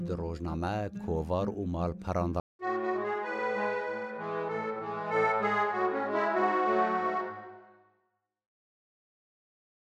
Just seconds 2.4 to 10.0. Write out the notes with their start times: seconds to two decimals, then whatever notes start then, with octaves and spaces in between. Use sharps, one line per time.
2.61 A2 F#4
2.82 F#4
2.93 G#3
3.03 G#4
3.23 A2 B4
3.55 G#3
3.86 A2
4.17 E3 G#3
4.48 A2 A4
4.79 E3 G#3
5.10 A2 A4
5.41 G#3 G#4
5.72 A2 F#4
5.92 C#4
6.03 G#3
6.13 E4
6.34 G#2 F#4
6.65 F#3 A3
6.96 G#2